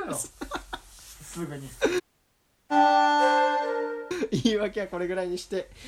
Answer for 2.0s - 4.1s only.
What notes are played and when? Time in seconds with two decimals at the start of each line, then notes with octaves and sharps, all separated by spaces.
2.71 D4 G5
3.20 C5
3.62 A#4